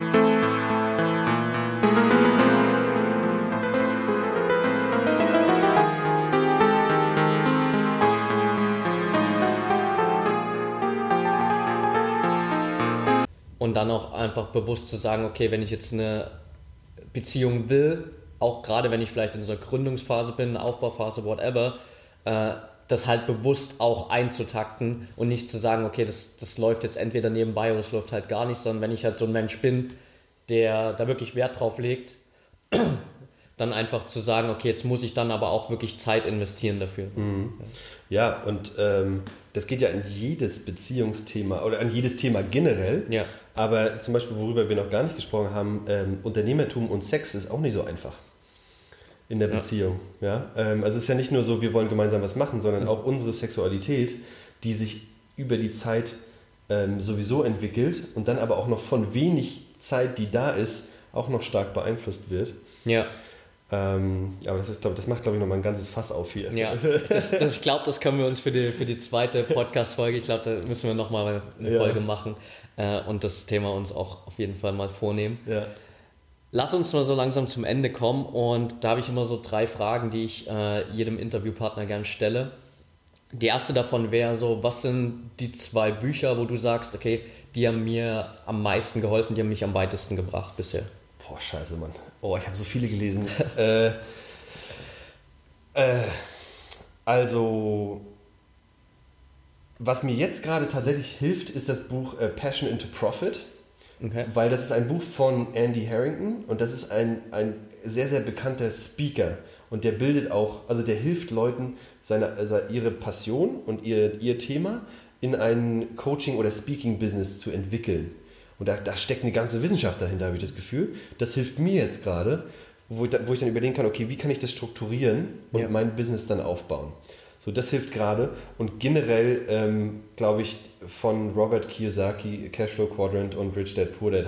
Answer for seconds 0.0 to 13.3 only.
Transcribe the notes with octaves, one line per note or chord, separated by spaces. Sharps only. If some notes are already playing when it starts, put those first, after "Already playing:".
Already playing: A2 E3 A3
A3 C4 A4
A2
A3
E3
A#2
A#2
G#3 A3 G#4
A#3 A#4
F3 B3 B4
B3 B4
A#2 C4 C5
A#2
A3
F3
A2 C5
B4
C4 C5
A2
G#3 G#4
A4
F3 A#4
B4
A2 C4 C5
A2 A#3 A#4
D#4 D#5
G#3 E4 E5
E4 E5
F3 F#4 F#5
G4 G5
D#3 G#4 G#5
D#3
C4 G4 G5
G#3 A4 A5
D#3
D#3
C4
G#3
A2 G#4 G#5
A2
G#3
F3
A2 D#4 D#5
A2 F#4 F#5
G#3 G4 G5
F3 A4 A5
A#2 G#4 G#5
A#2
A#3 G4 G5
F3 G4 G5
A5
G#5
A#2 G5
G#4 G#5
A#2
G#5
A#3 A4 A5
F3
D#4
A#2
C4 G#4 G#5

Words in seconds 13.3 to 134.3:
Und dann auch einfach bewusst zu sagen, okay, wenn ich jetzt eine Beziehung will, auch gerade wenn ich vielleicht in so einer Gründungsphase bin, Aufbauphase, whatever, äh, das halt bewusst auch einzutakten und nicht zu sagen, okay, das, das läuft jetzt entweder nebenbei oder es läuft halt gar nicht, sondern wenn ich halt so ein Mensch bin, der da wirklich Wert drauf legt, dann einfach zu sagen, okay, jetzt muss ich dann aber auch wirklich Zeit investieren dafür. Ja, und ähm, das geht ja an jedes Beziehungsthema oder an jedes Thema generell. Ja. Aber zum Beispiel, worüber wir noch gar nicht gesprochen haben, ähm, Unternehmertum und Sex ist auch nicht so einfach in der Ja. Beziehung. Ja? Ähm, also es ist ja nicht nur so, wir wollen gemeinsam was machen, sondern auch unsere Sexualität, die sich über die Zeit ähm, sowieso entwickelt und dann aber auch noch von wenig Zeit, die da ist, auch noch stark beeinflusst wird. Ja, Ähm, aber das, ist, glaub, das macht, glaube ich, nochmal ein ganzes Fass auf hier. ja. Das, das, ich glaube, das können wir uns für die, für die zweite Podcast-Folge, ich glaube, da müssen wir nochmal eine Ja. Folge machen äh, und das Thema uns auch auf jeden Fall mal vornehmen. ja. Lass uns mal so langsam zum Ende kommen und da habe ich immer so drei Fragen, die ich äh, jedem Interviewpartner gern stelle. Die erste davon wäre so, was sind die zwei Bücher, wo du sagst, okay, die haben mir am meisten geholfen, die haben mich am weitesten gebracht bisher? Boah, scheiße, Mann. Oh, ich habe so viele gelesen. äh, äh, also, was mir jetzt gerade tatsächlich hilft, ist das Buch äh, Passion into Profit, Okay. weil das ist ein Buch von Andy Harrington und das ist ein, ein sehr, sehr bekannter Speaker. Und der bildet auch, also der hilft Leuten, seine, also ihre Passion und ihr, ihr Thema in ein Coaching- oder Speaking-Business zu entwickeln. Und da, da steckt eine ganze Wissenschaft dahinter, habe ich das Gefühl. Das hilft mir jetzt gerade, wo, ich wo ich dann überlegen kann, okay, wie kann ich das strukturieren und Ja. mein Business dann aufbauen. So, das hilft gerade. Und generell, ähm, glaube ich, von Robert Kiyosaki, Cashflow Quadrant und Rich Dad Poor Dad